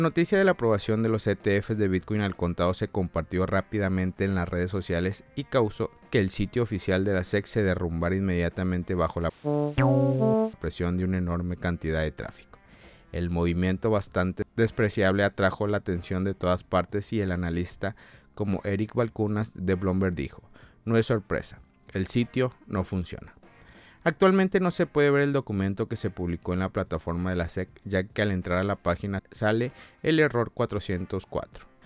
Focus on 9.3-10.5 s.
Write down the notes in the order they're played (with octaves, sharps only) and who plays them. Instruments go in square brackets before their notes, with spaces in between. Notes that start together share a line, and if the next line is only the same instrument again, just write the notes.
[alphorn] D3
[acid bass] C3 [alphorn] C#4
[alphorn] A3